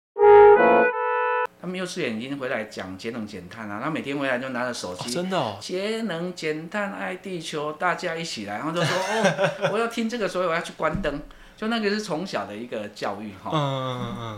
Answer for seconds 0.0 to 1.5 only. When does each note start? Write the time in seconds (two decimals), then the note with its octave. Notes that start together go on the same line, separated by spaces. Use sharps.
0.19 G#4 A#4
0.55 A2 F3 A#3 C#4 A4 B4
0.91 A4 B4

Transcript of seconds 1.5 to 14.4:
他们幼稚园已经回来讲节能减碳啊，他每天回来就拿着手机，真的，节能减碳爱地球，大家一起来，然后就说哦， 我要听这个，所以我要去关灯，就那个是从小的一个教育哈。嗯嗯嗯。